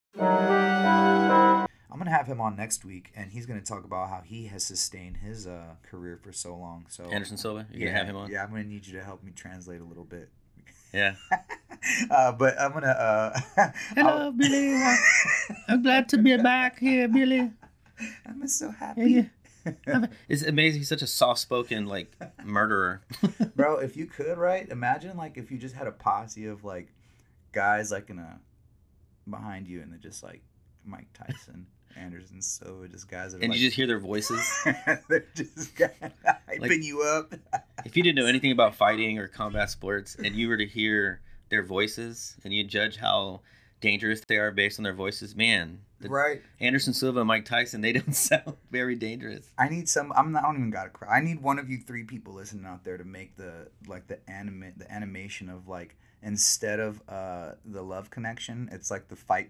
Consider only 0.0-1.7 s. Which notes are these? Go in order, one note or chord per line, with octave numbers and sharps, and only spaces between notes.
A2 D#3 F#3 G3 F#5
G4
G2 E4
D#3 C4 E4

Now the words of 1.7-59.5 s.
I'm gonna have him on next week, and he's gonna talk about how he has sustained his uh, career for so long. So Anderson Silva, you're yeah, gonna have him on? yeah, I'm gonna need you to help me translate a little bit. Yeah. uh, but I'm gonna. Uh, Hello, Billy. I'm glad to be back here, Billy. I'm so happy. It's amazing. He's such a soft-spoken like murderer. bro if you could right imagine like if you just had a posse of like guys like in a behind you, and they're just like Mike Tyson, Anderson Silva, just guys that and like, you just hear their voices. they're just hyping Like- you up. if you didn't know anything about fighting or combat sports, and you were to hear their voices, and you judge how dangerous they are based on their voices, man, the right. Anderson Silva and Mike Tyson, they don't sound very dangerous. I need some. I'm not. I don't even gotta cry. I need one of you three people listening out there to make the like the anime the animation of like instead of uh the love connection, it's like the fight